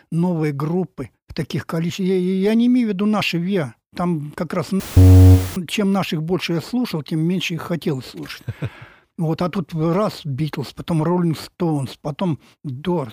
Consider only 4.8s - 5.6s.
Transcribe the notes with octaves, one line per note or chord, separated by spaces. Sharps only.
F#2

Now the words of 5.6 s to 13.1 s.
чем наших больше я слушал, тем меньше их хотелось слушать. Вот, а тут раз Битлз, потом Роллинг Стоунс, потом Дор.